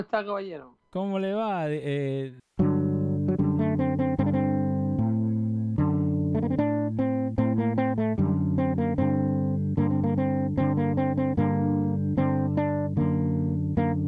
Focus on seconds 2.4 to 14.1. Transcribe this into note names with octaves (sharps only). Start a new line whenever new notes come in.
G2 D3 F#3
F#3
F#2 D3 G3
A3
C4
C4
G2 D3 C4
D4
C4
A2
F#2 D3
A3
A#3
C4
A2 D4
C4
A2 C4
A#3
C4
A3
F#2 D3 G3
C4
A#3
G2 D3 C4
G2 D3 A#3
C4
A#3
C4
G2 D3 C4
A#3
C4
C4
G2 D3 A#3
G2 D3 C4
D4
F#2 D3 A#3
F#2 D3 A#3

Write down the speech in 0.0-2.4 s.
está, caballero? ¿Cómo le va? De,